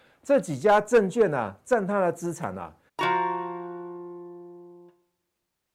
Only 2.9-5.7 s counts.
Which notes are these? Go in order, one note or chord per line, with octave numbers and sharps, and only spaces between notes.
F3 F#4 A#5